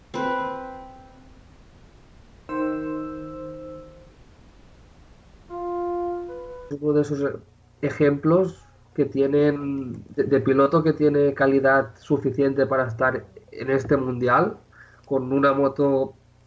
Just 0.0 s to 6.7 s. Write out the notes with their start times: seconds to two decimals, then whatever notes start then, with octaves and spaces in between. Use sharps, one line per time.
0.14 C4 B4
2.49 D#3 C5 E6
5.50 F4
6.29 B4